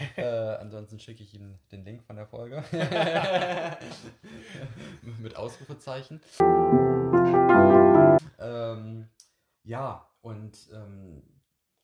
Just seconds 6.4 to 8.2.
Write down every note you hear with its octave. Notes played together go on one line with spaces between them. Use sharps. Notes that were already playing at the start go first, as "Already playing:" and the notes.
Already playing: E2 F3 G4 A4
C3
F3 F4
G4
F4
G2 E4
G4
F4
D3 E4